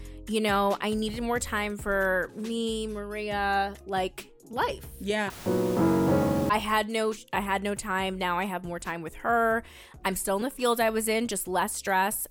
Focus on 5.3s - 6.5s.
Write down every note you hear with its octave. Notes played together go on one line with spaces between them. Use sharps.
A#2 F#3 B3 D#4 F#4
F#2 C#3 E3 A#3 E4
F#1 E2 D#3 G#3 C#4